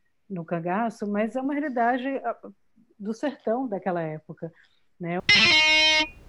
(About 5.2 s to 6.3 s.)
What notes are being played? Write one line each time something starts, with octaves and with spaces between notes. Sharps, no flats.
G#4
G3
A3
F4
D#4